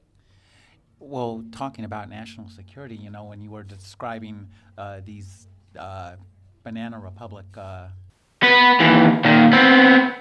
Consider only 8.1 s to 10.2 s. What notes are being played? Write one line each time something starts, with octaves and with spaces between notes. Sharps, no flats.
B3 B4
D#2 E3
A#2 D#3
B3 C4